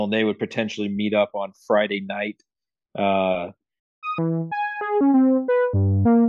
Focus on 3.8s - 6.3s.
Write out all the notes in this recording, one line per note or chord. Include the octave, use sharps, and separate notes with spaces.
D#6
E3
G#5
G#4
C#4
C4
B4
G2
A#3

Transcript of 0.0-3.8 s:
And they would potentially meet up on Friday night. Uh,